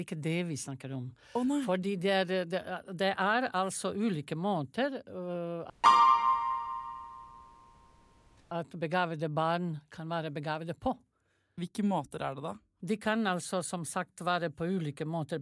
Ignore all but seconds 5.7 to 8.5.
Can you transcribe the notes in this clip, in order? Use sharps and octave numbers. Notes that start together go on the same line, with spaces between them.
A#5 C6 D6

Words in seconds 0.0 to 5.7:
ikke det vi snakker om. Oh, nei. Fordi det er, det, det er altså ulike måter uh,